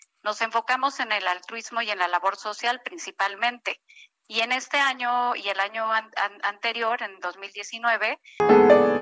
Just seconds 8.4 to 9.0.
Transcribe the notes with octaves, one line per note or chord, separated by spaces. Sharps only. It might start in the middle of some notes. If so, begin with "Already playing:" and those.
Already playing: A1 G#4
G#2 G#3 B3 A4
D5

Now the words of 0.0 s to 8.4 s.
Nos enfocamos en el altruismo y en la labor social principalmente. Y en este año y el año anterior, en 2019,